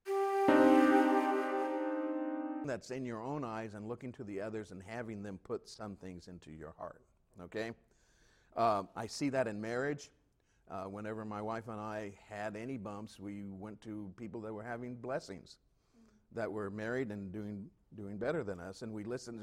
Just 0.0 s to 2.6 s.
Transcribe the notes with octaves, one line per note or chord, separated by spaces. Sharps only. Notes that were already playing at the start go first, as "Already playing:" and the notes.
G4
C4 D4 D#4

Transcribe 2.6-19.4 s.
that's in your own eyes and looking to the others and having them put some things into your heart. Okay? Uh, I see that in marriage. Uh, whenever my wife and I had any bumps, we went to people that were having blessings, that were married and doing, doing better than us, and we listened,